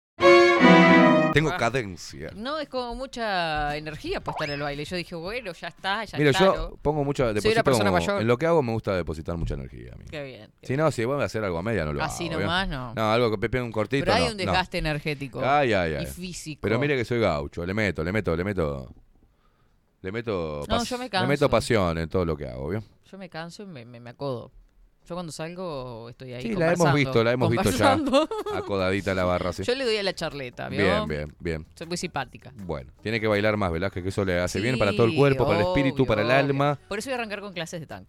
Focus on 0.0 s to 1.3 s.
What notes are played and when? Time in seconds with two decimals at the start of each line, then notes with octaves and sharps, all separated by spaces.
0.21 F4 C#5
0.59 F3 F#3 B3 C4 E4 F#4
0.96 D#3 D#5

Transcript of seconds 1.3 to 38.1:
Tengo "Ah, cadencia. No, es como mucha energía puesta en el baile. Yo dije, bueno, ya está, ya Mira, está. yo ¿no? pongo mucha Soy una persona como- mayor. En lo que hago me gusta depositar mucha energía a mí. Qué bien. Si no, si voy a hacer algo a media, no lo Así hago. nomás, ¿bien? no. No, algo que pepe un cortito. Pero hay no, un no. desgaste energético. Ay, ay, ay. Y físico. Pero mire que soy gaucho, le meto, le meto, le meto. Le meto, No, yo me le canso. meto pasión en todo lo que hago, ¿vio? Yo me canso y me, me, me acodo. Yo cuando salgo estoy ahí Sí, la hemos visto, la hemos visto ya. Acodadita la barra, sí. Yo le doy a la charleta, ¿vio? Bien, bien, bien. Soy muy simpática. Bueno, tiene que bailar más, Velázquez, que eso le hace bien para todo el cuerpo, para el espíritu, para el obvio. alma, Por eso voy a arrancar con clases de tango.